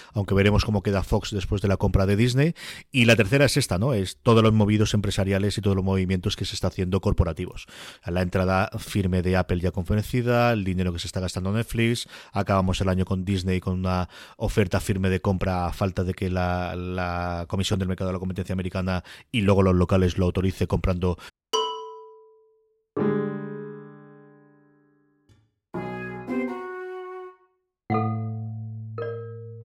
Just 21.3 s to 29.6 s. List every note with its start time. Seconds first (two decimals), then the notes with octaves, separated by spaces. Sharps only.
21.53 A4 B5 C6
22.97 D3 G3 G#3 G#4
25.74 B1 G#4
26.28 B3 C4 G4 C5
26.48 F#4 A#5
27.90 A2 A4 F5 F#5
28.98 A#4 D5